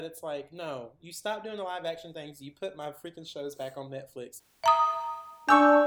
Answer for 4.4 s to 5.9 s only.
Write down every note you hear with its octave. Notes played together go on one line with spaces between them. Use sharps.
E5 A#5 D#6
D4 G#5 C#6 E6 G6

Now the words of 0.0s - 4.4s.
it's like, no, you stop doing the live action things. You put my freaking shows back on Netflix,